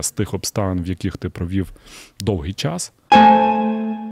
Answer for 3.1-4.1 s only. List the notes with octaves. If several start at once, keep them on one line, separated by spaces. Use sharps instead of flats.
A3 C5 G#5